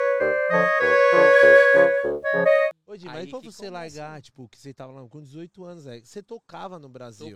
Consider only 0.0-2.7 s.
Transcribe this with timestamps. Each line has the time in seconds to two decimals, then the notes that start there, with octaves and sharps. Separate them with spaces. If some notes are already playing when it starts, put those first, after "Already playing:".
Already playing: B4 C#5
0.20 D#2 C5 D5
0.50 D3 F3 C#5 D#5
0.80 D#2 B4 C#5
1.11 D3 F3
1.42 D2
1.72 C#3 F3
2.03 D2
2.24 C#5 D#5
2.33 C#3 F3
2.44 C#5 D#5